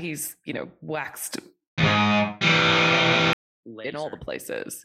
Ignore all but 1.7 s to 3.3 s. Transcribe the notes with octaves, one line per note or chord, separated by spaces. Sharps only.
D#2 G#2
E3 G3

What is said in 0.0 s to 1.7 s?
He's, you know, waxed